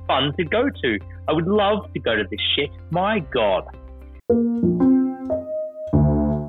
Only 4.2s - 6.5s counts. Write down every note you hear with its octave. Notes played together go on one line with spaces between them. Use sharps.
A#3
A#1
C4
D#5
D2